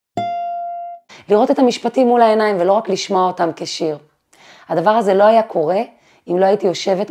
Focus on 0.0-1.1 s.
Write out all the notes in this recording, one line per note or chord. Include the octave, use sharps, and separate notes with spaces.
F5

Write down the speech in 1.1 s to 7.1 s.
לראות את המשפטים מול העיניים ולא רק לשמוע אותם כשיר. הדבר הזה לא היה קורה אם לא הייתי יושבת